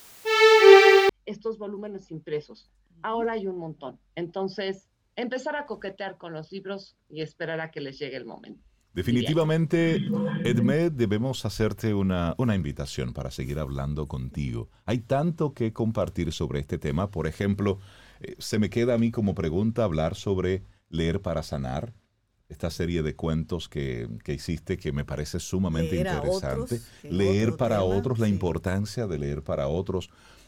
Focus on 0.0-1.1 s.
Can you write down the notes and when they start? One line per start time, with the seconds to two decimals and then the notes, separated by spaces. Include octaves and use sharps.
0.24 A4
0.57 G4